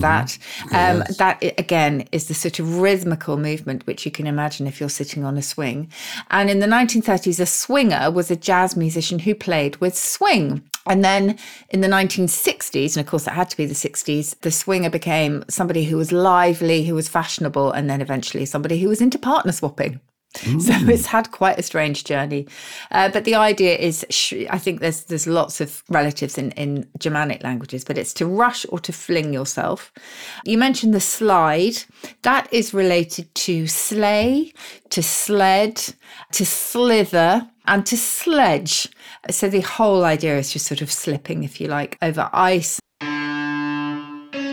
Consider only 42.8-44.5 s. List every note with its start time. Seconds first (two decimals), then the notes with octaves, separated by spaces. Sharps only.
43.02 D3
44.34 C#4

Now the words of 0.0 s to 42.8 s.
that. Um, yes. That again is the sort of rhythmical movement which you can imagine if you're sitting on a swing. And in the 1930s, a swinger was a jazz musician who played with swing. And then in the 1960s, and of course it had to be the 60s, the swinger became somebody who was lively, who was fashionable, and then eventually somebody who was into partner swapping. Mm. So it's had quite a strange journey, uh, but the idea is, sh- I think there's there's lots of relatives in in Germanic languages, but it's to rush or to fling yourself. You mentioned the slide, that is related to sleigh, to sled, to slither, and to sledge. So the whole idea is just sort of slipping, if you like, over ice.